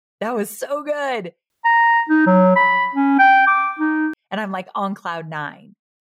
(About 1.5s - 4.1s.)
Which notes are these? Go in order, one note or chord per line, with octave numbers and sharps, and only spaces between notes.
A#5
D#4
F#3
B5
C#4
G5
D6
D#4